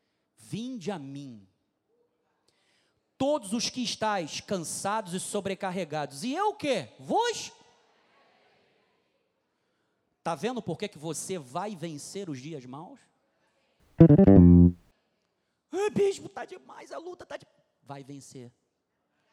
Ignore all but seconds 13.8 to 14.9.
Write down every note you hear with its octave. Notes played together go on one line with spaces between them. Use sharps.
E3
D3
G3
G2
F2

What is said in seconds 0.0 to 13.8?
Vinde a mim, todos os que estáis cansados e sobrecarregados. E eu o quê? Vos? Está vendo por que, que você vai vencer os dias maus?